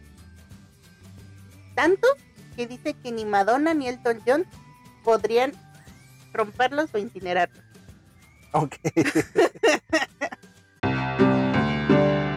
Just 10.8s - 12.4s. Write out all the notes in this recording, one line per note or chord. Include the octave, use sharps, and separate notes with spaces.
C2
C3 G3
D2
D3 G3 D4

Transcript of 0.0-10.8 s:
Tanto que dice que ni Madonna ni Elton John podrían romperlos o incinerarlos. Ok.